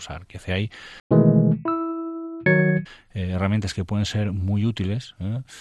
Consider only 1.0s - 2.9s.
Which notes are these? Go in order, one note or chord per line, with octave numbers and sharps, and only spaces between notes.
B2 D#3 E3 G#3 A3
E4 E6
D#3 F#3 G#6 A6 C#7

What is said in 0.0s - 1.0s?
usar. Que hace hay